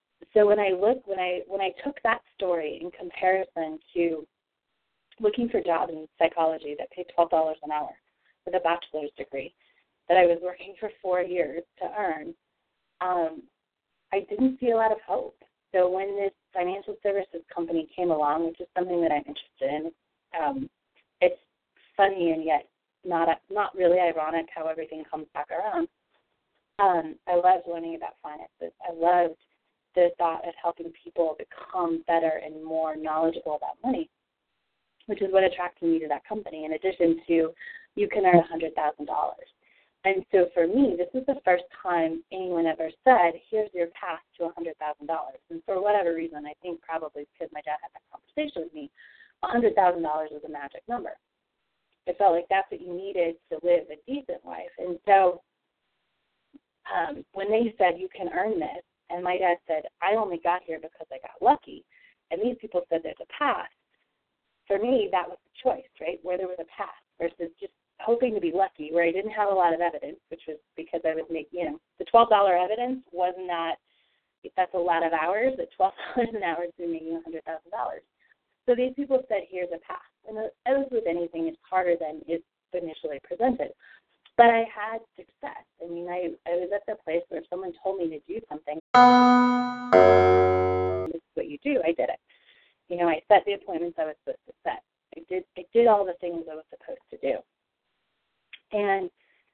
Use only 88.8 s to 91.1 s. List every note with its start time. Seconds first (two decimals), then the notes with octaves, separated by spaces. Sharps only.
88.95 B3
89.93 F#2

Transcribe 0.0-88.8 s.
so when I look when I when I took that story in comparison to looking for jobs in psychology that paid twelve dollars an hour with a bachelor's degree that I was working for four years to earn, um, I didn't see a lot of hope. So when this financial services company came along, which is something that I'm interested in, um, it's funny and yet not a, not really ironic how everything comes back around. Um, I loved learning about finances. I loved the thought of helping people become better and more knowledgeable about money, which is what attracted me to that company. In addition to, you can earn a hundred thousand dollars. And so for me, this is the first time anyone ever said, here's your path to a $100,000. And for whatever reason, I think probably because my dad had that conversation with me, a $100,000 was a magic number. It felt like that's what you needed to live a decent life. And so um, when they said, you can earn this, and my dad said, I only got here because I got lucky, and these people said there's a path, for me, that was the choice, right? Where there was a path versus just hoping to be lucky, where I didn't have a lot of evidence, which was because I was making, you know, the twelve dollar evidence was not. That's a lot of hours. At twelve dollars an hour, to making a hundred thousand dollars. So these people said, "Here's a path," and as with anything, it's harder than it's initially presented. but I had success. I mean, I I was at the place where someone told me to do something,